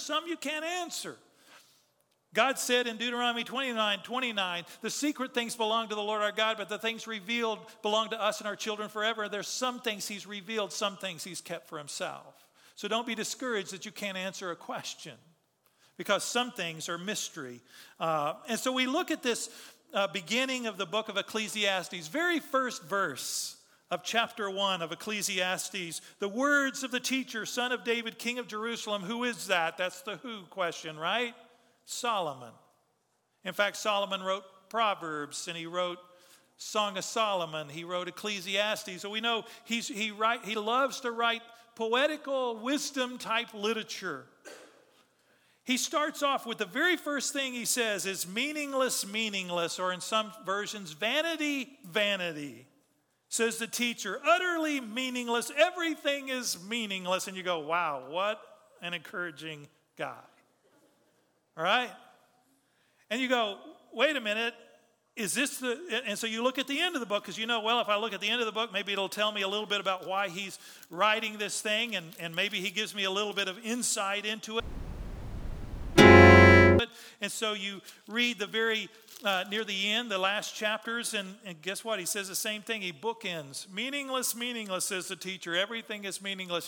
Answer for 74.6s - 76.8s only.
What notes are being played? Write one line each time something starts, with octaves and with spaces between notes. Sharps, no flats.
F#2 F#3 G#3 C4 E4 F4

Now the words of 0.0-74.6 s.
some you can't answer. God said in Deuteronomy 29 29, the secret things belong to the Lord our God, but the things revealed belong to us and our children forever. There's some things He's revealed, some things He's kept for Himself. So don't be discouraged that you can't answer a question because some things are mystery. Uh, and so we look at this uh, beginning of the book of Ecclesiastes, very first verse of chapter 1 of Ecclesiastes, the words of the teacher, son of David, king of Jerusalem. Who is that? That's the who question, right? Solomon. In fact, Solomon wrote Proverbs and he wrote Song of Solomon. He wrote Ecclesiastes. So we know he's, he, write, he loves to write poetical wisdom type literature. He starts off with the very first thing he says is meaningless, meaningless, or in some versions, vanity, vanity says the teacher, utterly meaningless. Everything is meaningless. And you go, wow, what an encouraging guy. All right? And you go, wait a minute, is this the. And so you look at the end of the book because you know, well, if I look at the end of the book, maybe it'll tell me a little bit about why he's writing this thing, and, and maybe he gives me a little bit of insight into